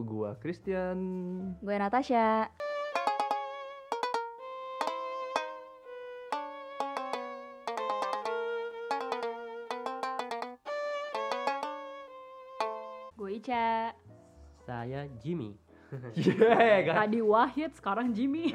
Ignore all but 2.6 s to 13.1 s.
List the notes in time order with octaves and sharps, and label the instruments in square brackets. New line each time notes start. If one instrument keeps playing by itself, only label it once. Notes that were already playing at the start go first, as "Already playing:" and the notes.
Already playing: [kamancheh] D5
[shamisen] F4 [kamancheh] C#5
[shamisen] G#4
G#4
G#4
A#4
B4
A#4
[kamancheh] C5
[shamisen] D#4
E4
D#4
[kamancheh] B4
[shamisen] D4 [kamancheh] C#5
[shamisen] C#4
C4
B3
A#3
[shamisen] A3 [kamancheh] C5
[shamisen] G#3
G3
G#3
[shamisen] A3 [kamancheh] A#4
[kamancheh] A#4
[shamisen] C#4
C4
B3
A#3
[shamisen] B3 [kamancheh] A#4
[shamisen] C4
C4
B3
A#3
B3
[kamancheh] D5
[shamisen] A3 [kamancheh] C#5
[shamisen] B3
C#4
[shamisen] D4 [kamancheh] C#5
[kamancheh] C5
[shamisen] A3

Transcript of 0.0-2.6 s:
Gua Christian. Gue Natasha.